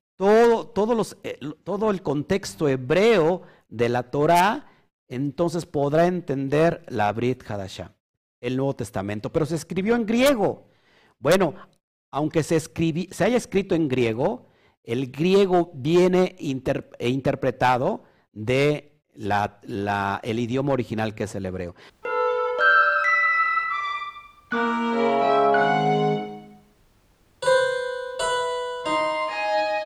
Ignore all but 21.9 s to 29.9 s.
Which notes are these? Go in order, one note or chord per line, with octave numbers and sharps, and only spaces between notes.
A4 B4
D5 E6 F6 G6
B6
D6
A#3 E4 A#4 D6 F#6
C#3 E4
G#3 E5 G5
D#3 C4 F#5 F#6
B4 C5
B4 E5 B5
D#4 C6
D#5 G#5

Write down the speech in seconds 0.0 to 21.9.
todo, eh, todo el contexto hebreo de la Torah, entonces podrá entender la Brit Hadashah, el Nuevo Testamento. Pero se escribió en griego. Bueno, aunque se, se haya escrito en griego, el griego viene e interpretado de el idioma original que es el hebreo.